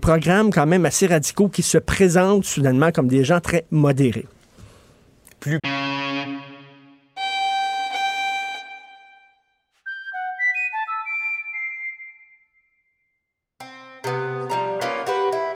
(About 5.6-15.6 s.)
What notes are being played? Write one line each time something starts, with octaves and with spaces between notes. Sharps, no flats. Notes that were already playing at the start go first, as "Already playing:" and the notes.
C#3
G5
G5
G6
F#5
B6
D#7
A5
E6
D7
C7
C4
C3 B3
F3 G3 A#5
A#3 B3 C#4 F4
F#4 G4 B4
E4